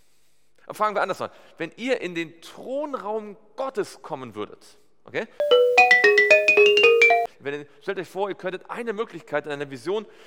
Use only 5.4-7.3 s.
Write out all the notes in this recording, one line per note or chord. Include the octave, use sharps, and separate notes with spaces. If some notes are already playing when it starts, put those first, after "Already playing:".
Already playing: D5
B4
F#5 D#7
B6
G#4 A#6
B6
D#5 D#7
D#7
G#4
F7
F7
A#4 D#7
D7
F5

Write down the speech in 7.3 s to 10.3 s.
Wenn, stellt euch vor, ihr könntet eine Möglichkeit in einer Vision,